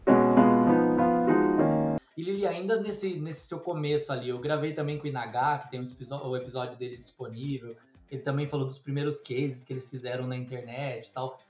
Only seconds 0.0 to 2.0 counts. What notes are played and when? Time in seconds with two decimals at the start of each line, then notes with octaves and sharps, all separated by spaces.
0.07 B2 G#3 C#4 F#4
0.37 B2 G#3 B3 F4
0.67 F3 B3 D#4
0.97 F3 B3 F4
1.27 F3 G#3 D#4 F#4
1.58 D#3 A#3 C#4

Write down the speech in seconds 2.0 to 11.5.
e Lili, ainda nesse, nesse seu começo ali, eu gravei também com o Inagá, que tem um o episódio dele disponível, ele também falou dos primeiros cases que eles fizeram na internet e tal.